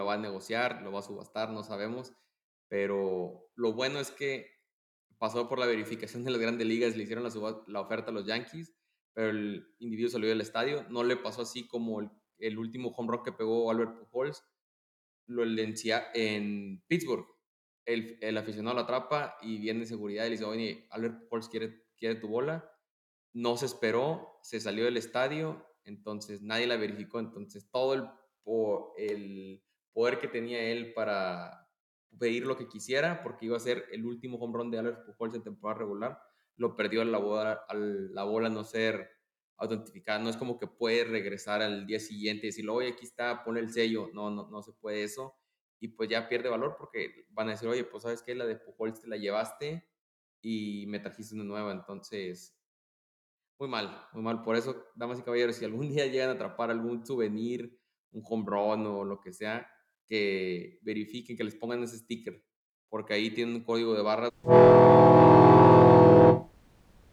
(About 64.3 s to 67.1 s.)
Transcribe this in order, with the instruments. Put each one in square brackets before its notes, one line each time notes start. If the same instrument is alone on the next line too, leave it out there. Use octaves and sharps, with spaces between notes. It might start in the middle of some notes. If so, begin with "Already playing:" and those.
[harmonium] G#2 B2 E3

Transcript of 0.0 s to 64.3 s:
va a negociar, lo va a subastar, no sabemos, pero lo bueno es que pasó por la verificación de las grandes ligas, le hicieron la, la oferta a los Yankees, pero el individuo salió del estadio, no le pasó así como el, último home run que pegó Albert Pujols, lo en Pittsburgh, el, el, aficionado lo atrapa y viene de seguridad y le dice, oye, Albert Pujols quiere, quiere tu bola, no se esperó, se salió del estadio, entonces nadie la verificó, entonces todo el por el poder que tenía él para pedir lo que quisiera, porque iba a ser el último home run de Albert Pujols en temporada regular, lo perdió a la bola, a la bola no ser autentificada, no es como que puede regresar al día siguiente y decir, oye, aquí está, pone el sello, no, no, no se puede eso, y pues ya pierde valor porque van a decir, oye, pues sabes qué, la de Pujols te la llevaste y me trajiste una nueva, entonces, muy mal, muy mal, por eso, damas y caballeros, si algún día llegan a atrapar algún souvenir, un home run o lo que sea, que verifiquen, que les pongan ese sticker, porque ahí tienen un código de barras